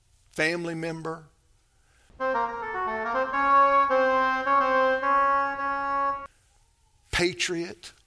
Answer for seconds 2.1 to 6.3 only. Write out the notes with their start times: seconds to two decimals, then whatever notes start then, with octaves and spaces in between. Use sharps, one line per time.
2.20 C4 C5
2.34 A#3 A#4
2.48 A#4
2.61 A4
2.74 F#4
2.86 A3 A4
3.04 A#3 A#4
3.14 C4 C5
3.33 C#4 C#5
3.90 C4 C5
4.46 C#4 C#5
4.60 C4 C5
5.02 C#4 C#5
5.58 C#4 C#5